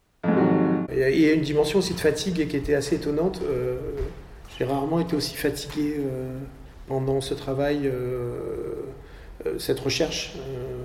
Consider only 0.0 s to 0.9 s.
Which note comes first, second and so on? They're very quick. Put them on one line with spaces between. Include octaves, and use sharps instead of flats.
F2 G#2 C3 F#3 D#3